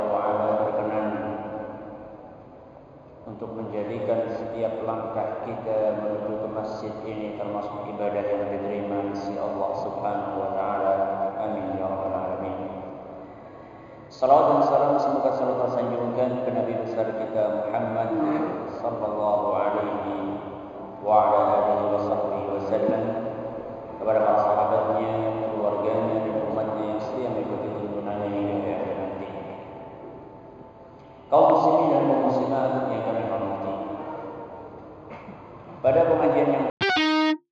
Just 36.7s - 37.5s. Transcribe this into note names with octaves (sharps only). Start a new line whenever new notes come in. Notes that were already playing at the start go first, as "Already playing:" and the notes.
G4
F#5
D#4